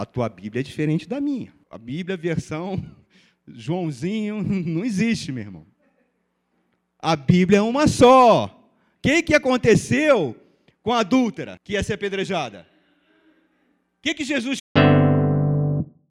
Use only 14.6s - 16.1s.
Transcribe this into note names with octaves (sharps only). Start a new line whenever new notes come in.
G1 D3 B3 C4 E5